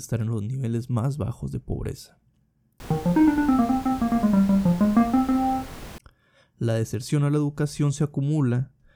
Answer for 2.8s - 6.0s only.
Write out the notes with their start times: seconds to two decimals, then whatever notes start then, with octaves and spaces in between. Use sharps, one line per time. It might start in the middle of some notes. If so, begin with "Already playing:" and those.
2.90 D#3
3.06 F3
3.16 D#4
3.28 D4
3.38 D4
3.48 C4
3.59 A#3
3.69 C4
3.86 C4
4.01 A#3
4.12 A#3
4.23 G#3
4.33 G3
4.49 G3
4.65 F3
4.81 G#3
4.97 A#3
5.14 C4
5.29 C4